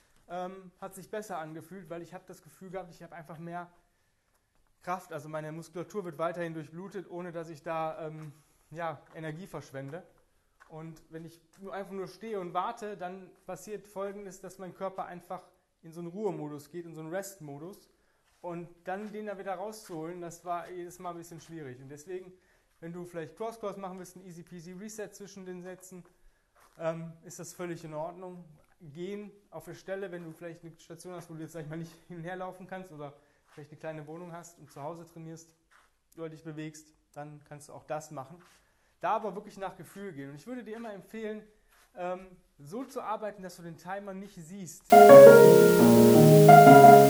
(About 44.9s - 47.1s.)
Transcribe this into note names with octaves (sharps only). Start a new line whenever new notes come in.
G#3 F5
C#3 C#5
G#3 A#4
F3
G#3
A#2
G#3
D#3
G#3
G#3 F5
C#3 F5
G#3 F5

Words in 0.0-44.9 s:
ähm, hat sich besser angefühlt, weil ich habe das Gefühl gehabt, ich habe einfach mehr Kraft, also meine Muskulatur wird weiterhin durchblutet, ohne dass ich da ähm, ja, Energie verschwende. Und wenn ich einfach nur stehe und warte, dann passiert folgendes, dass mein Körper einfach in so einen Ruhemodus geht, in so einen Rest-Modus. Und dann den da wieder rauszuholen, das war jedes Mal ein bisschen schwierig. Und deswegen, wenn du vielleicht Cross-Cross machen willst, ein easy peasy Reset zwischen den Sätzen, ähm, ist das völlig in Ordnung. Gehen auf der Stelle, wenn du vielleicht eine Station hast, wo du jetzt sag ich mal nicht hin und her laufen kannst oder vielleicht eine kleine Wohnung hast und zu Hause trainierst oder dich bewegst, dann kannst du auch das machen. Da aber wirklich nach Gefühl gehen. Und ich würde dir immer empfehlen, ähm, so zu arbeiten, dass du den Timer nicht siehst.